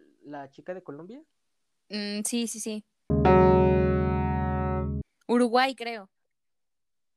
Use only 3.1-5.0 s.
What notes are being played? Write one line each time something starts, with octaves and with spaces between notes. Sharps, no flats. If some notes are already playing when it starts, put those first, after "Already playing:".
Already playing: D#2 C#3 G#3
F#3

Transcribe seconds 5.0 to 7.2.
Uruguay, creo,